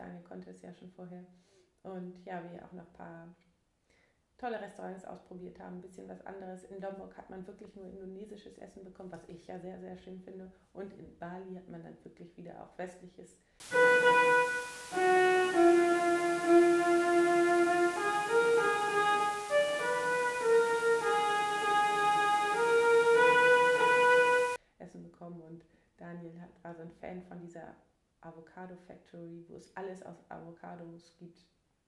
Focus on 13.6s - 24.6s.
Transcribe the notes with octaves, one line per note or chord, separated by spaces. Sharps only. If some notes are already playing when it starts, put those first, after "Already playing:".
B4
B4
F#4
F4
F4
F4
G#4
A#4
G#4
G#4
D5
B4
A#4
G#4
G#4
A#4
B4
B4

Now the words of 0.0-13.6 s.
Daniel konnte es ja schon vorher. Und ja, wir auch noch ein paar tolle Restaurants ausprobiert haben, ein bisschen was anderes. In Lombok hat man wirklich nur indonesisches Essen bekommen, was ich ja sehr, sehr schön finde. Und in Bali hat man dann wirklich wieder auch westliches